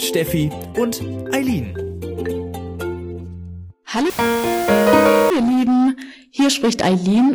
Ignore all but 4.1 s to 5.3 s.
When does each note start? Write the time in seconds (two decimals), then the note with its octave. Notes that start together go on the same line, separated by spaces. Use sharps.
4.19 A#3
4.44 F4
4.68 G#3 A#4 C#5
4.86 B4 D#5
4.93 D#4
5.05 A#4 C#5